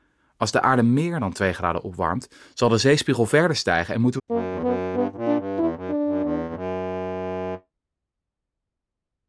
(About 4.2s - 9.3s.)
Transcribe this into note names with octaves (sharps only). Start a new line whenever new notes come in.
F#2 A#3
E2
F#2 B3
G2 B3
G2
A#2
D4
G2
E2 E4
F#2
D4
F#2
E2
G2
F#2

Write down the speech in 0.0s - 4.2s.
Als de aarde meer dan 2 graden opwarmt, zal de zeespiegel verder stijgen en moeten